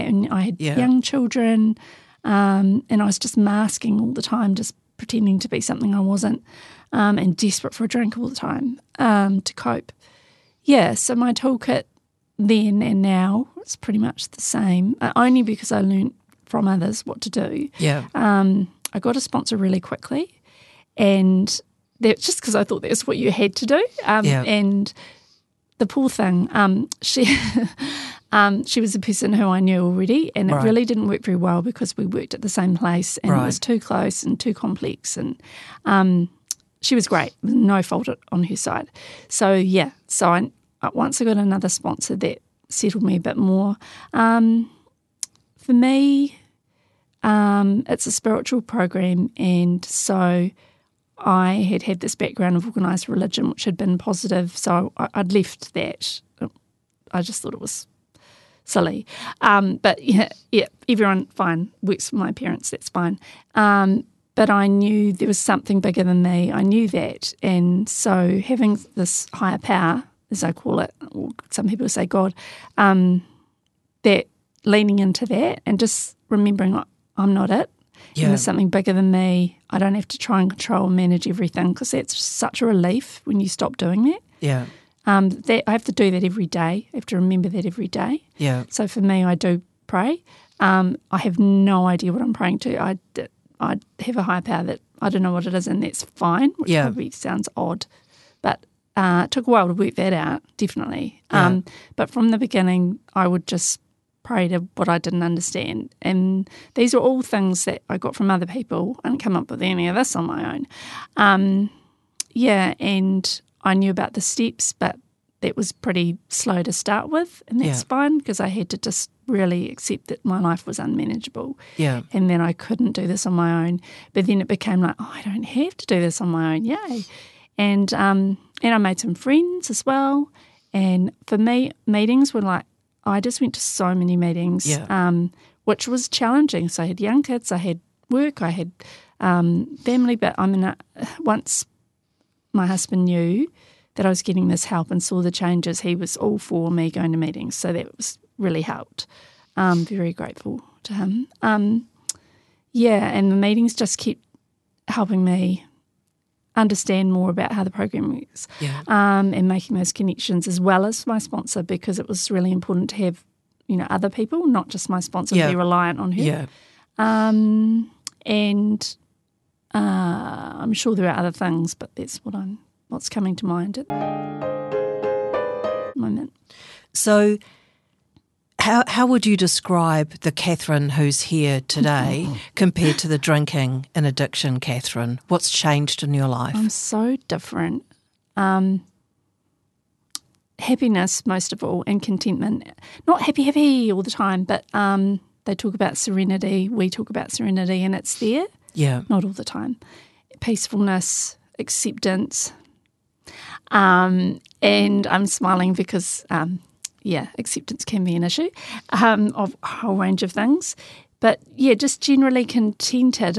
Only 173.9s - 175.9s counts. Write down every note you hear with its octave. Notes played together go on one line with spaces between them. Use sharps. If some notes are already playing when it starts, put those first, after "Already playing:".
Already playing: D3 G#3 D4 F5 G#5
D#5 G5
C5 D#5
G#4 C5
G#4 C5
B4 D5
C5 D#5